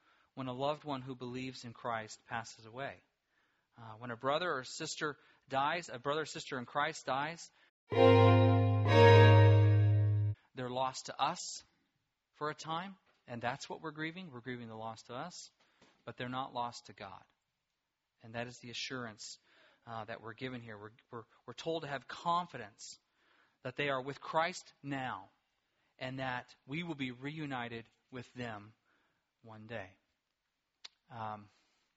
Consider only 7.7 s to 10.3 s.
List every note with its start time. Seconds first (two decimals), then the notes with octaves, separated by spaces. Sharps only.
7.92 G#2 C4 F4 A#4
8.86 G#2 A#3 D#4 A#4 C#5
9.09 G#2